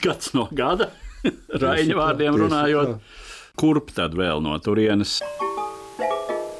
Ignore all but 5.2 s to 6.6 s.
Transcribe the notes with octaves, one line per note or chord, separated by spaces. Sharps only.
D5 A#5 C6
E4 G4 A5 C#6
A4 G#5 D#6
D#4 B4 C5 E5 F5 G#5
G#4 B4 E5 D6
D#4 F4 G#4 A#4 D#5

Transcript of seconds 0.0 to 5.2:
gads no gada, Raņa vārdiem runājot. Kurp tad vēl no turienes